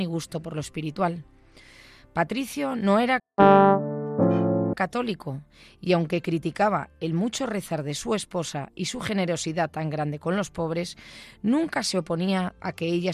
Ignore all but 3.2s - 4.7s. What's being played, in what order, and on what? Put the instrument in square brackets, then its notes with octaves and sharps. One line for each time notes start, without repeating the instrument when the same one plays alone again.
[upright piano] D3 A3 D4 [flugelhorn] G3
[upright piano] A2 F3 C#4 F4